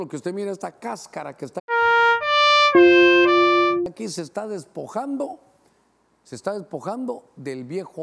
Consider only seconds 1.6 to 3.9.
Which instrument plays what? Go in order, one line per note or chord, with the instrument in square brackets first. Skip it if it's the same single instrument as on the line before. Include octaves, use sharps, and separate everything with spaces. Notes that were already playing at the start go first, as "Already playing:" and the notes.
[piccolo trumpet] A#4
D5
[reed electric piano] F4 [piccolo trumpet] C5
[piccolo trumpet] D5